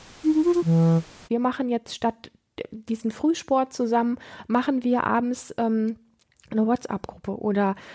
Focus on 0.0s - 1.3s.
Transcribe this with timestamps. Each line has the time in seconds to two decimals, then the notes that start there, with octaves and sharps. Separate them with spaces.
0.24 D#4
0.34 D#4
0.44 F4
0.54 F4
0.64 E3